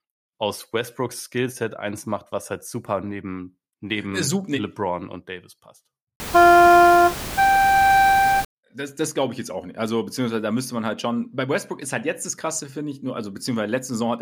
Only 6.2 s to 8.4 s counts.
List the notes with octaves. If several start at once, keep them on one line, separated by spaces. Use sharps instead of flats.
F4
G5